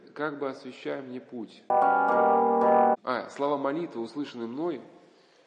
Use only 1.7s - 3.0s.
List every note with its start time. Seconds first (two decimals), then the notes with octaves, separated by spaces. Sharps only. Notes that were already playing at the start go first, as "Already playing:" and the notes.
Already playing: B2 G3
1.82 C#4
2.08 B2 G3 A#3
2.61 B2 G3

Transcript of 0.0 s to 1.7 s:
как бы освещая мне путь.